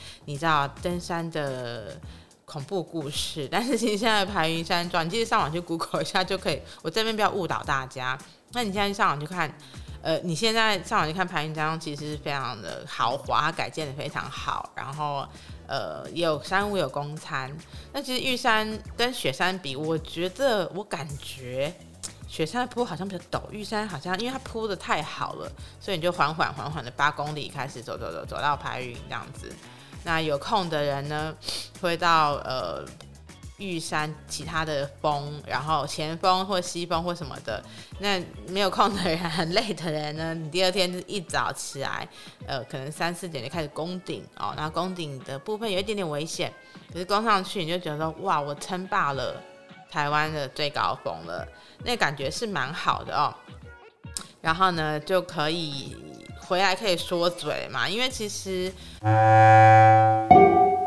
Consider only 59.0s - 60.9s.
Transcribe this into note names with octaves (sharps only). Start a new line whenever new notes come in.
A2
G4 F#5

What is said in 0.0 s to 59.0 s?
你知道登山的。恐怖故事，但是其实现在排云山庄，你其实上网去 Google 一下就可以。我这边不要误导大家。那你现在上网去看，呃，你现在上网去看排云山庄，其实是非常的豪华，改建的非常好。然后，呃，也有山屋有公餐。那其实玉山跟雪山比，我觉得我感觉雪山的坡好像比较陡，玉山好像因为它铺的太好了，所以你就缓缓缓缓的八公里开始走走走走到排云这样子。那有空的人呢，会到呃玉山其他的峰，然后前峰或西峰或什么的。那没有空的人， 很累的人呢，你第二天一早起来，呃，可能三四点就开始攻顶哦。那攻顶的部分有一点点危险，可是攻上去你就觉得说，哇，我称霸了台湾的最高峰了，那感觉是蛮好的哦。然后呢，就可以回来可以说嘴嘛，因为其实。